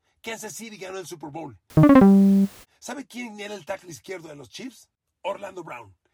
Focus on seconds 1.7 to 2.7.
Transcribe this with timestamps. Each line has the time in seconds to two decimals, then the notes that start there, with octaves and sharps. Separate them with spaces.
1.77 D#3
1.83 D4
1.89 C#4
1.95 C4
2.01 G3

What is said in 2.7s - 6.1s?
¿Sabe quién era el tackle izquierdo de los Chiefs? Orlando Brown.